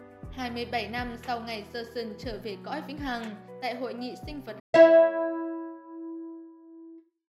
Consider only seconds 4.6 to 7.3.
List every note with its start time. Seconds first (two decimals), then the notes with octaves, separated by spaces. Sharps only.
4.74 E4 C#5 E5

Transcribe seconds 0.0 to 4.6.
27 năm sau ngày Gerson trở về cõi vĩnh hằng, tại Hội nghị sinh vật